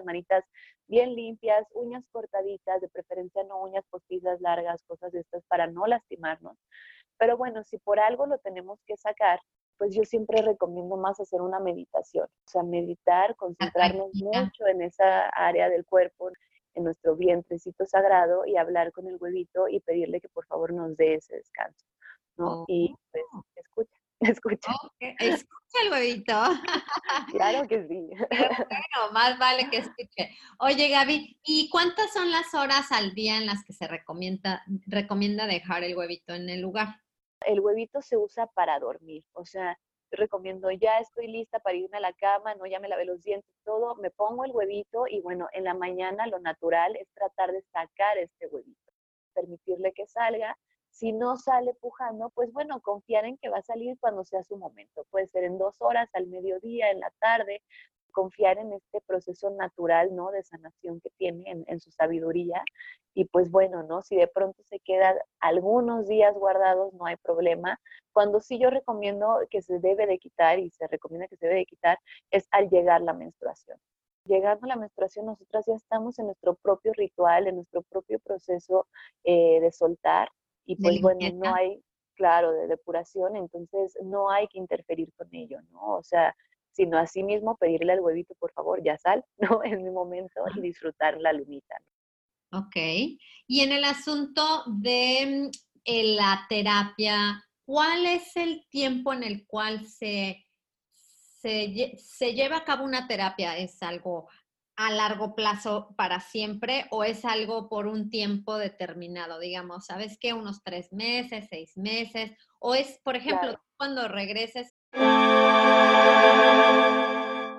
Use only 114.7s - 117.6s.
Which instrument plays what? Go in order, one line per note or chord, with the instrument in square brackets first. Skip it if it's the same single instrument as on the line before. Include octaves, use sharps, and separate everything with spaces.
[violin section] A3 C4 D6 G#6